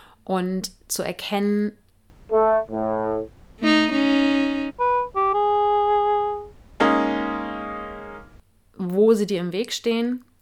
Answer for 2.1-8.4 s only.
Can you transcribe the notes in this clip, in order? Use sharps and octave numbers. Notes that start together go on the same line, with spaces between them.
A3
A2
A3 D#4
C#4 D#4
B4
G4
G#4
G#3 A#3 C#4 D#4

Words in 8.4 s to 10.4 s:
wo sie dir im Weg stehen,